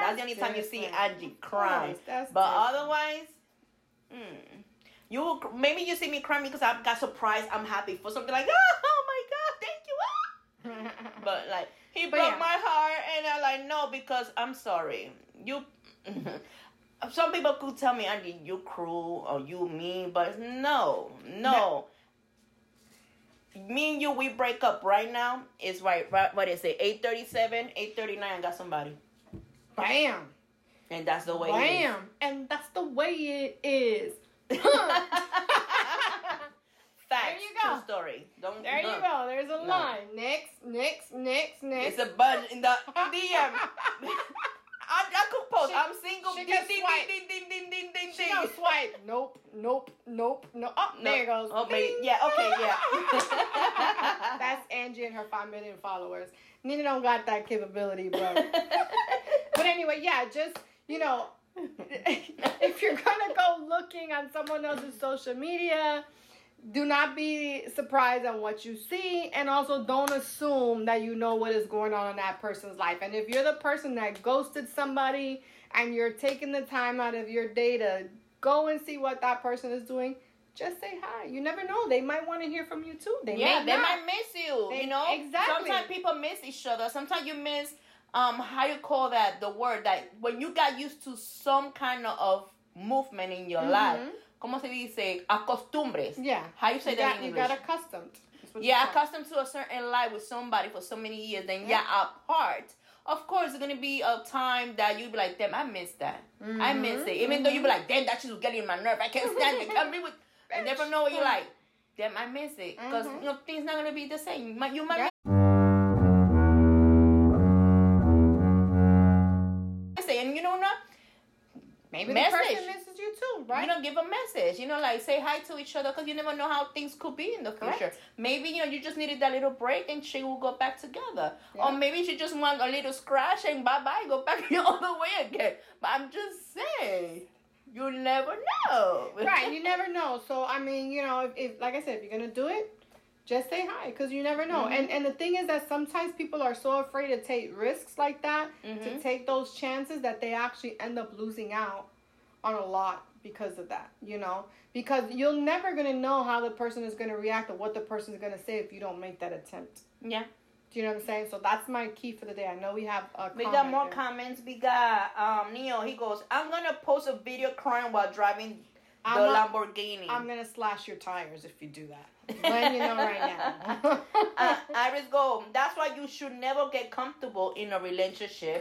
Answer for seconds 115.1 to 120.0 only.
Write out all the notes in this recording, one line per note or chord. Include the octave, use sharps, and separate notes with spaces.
G2
F#2
E2
F#2
E2
F#2
F#2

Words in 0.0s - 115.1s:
That's, That's the only time you see. Angie crying. that's but different. otherwise, mm, you will, maybe you see me crying because I got surprised. I'm happy for something like oh my god, thank you. ah." But like he broke yeah. my heart, and I'm like no because I'm sorry. You. Some people could tell me, Andy, you cruel or you mean, but no, no. Me and you, we break up right now. It's right, right what is it? Eight thirty-seven, eight thirty-nine. Got somebody, Bam. and that's the way. it is. Bam. And that's the way it is. Facts. There you go. True story. Don't. There you don't- go. There's a line. Next, next, next, next. It's a bunch in the DM. I, I could post. She- I'm single. she Ding, can ding, swipe. ding, ding, ding, ding, ding, She ding. swipe. Nope, nope, nope, nope. Oh, No. there it goes. Oh, maybe. Yeah. Okay. Yeah. That's Angie and her five million followers. Nina don't got that capability, but but anyway, yeah, just you know, if you're gonna go looking on someone else's social media, do not be surprised on what you see, and also don't assume that you know what is going on in that person's life. And if you're the person that ghosted somebody and you're taking the time out of your day to go and see what that person is doing. Just say hi. You never know. They might want to hear from you too. They yeah, may they might miss you. They- you know, exactly. Sometimes people miss each other. Sometimes you miss um how you call that the word that when you got used to some kind of movement in your Mhm. life. ¿Cómo se dice? Acostumbres. Yeah. How you say that got, in You got accustomed. You yeah, call it. accustomed to a certain life with somebody for so many years, then yeah, apart. Of course, there's gonna be a time that you be like, damn, I miss that. I miss it. Even though you be like, damn, that shit was getting my nerve. I can't stand it. Come me with. And never know what you're like. Damn, I miss it because Mhm. you know things not gonna be the same. You might, you might Yeah.